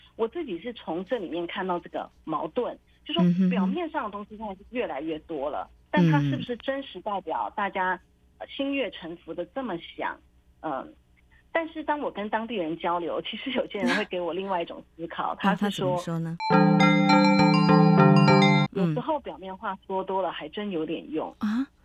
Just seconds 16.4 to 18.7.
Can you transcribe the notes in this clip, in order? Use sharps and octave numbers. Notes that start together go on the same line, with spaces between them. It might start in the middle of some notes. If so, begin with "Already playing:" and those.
Already playing: A5
E3 G3 D4
G3 D4 G5
G3 D4 A5
A5
E3 G3 D4 A5
C6
E3 G3 D4
D3 G3 D4
C6
D3 G3 D4 A5
G5